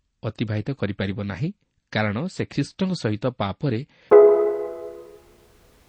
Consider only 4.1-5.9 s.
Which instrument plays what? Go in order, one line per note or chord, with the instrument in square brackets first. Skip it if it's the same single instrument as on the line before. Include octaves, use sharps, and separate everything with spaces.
[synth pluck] F4 G#4 B4 E5